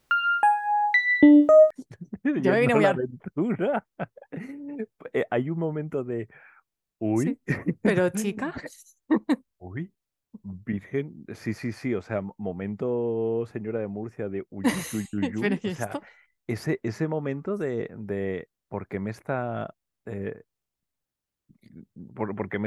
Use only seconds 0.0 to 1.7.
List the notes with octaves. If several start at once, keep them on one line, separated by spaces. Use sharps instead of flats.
F6
G#5
B6
D4
D#5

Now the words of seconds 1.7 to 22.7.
Yo me vine muy aventura. Eh, hay un momento de uy. Pero chica. uy. Virgen, sí, sí, sí, o sea, momento señora de Murcia de uy, uy, uy, uy. o sea, ese, ese momento de, de por qué me está eh, por, qué me